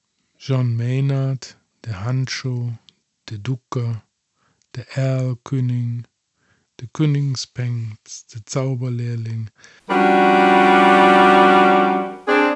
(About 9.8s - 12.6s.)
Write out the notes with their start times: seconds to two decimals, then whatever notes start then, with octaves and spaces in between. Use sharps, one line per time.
9.90 F3 G3 C#4 D4 F#4 A#4
12.28 C4 D4 G#4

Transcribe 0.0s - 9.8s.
John Maynard, der Handschuh, der Ducker, der Erlkönig, der Königspenz, der Zauberlehrling,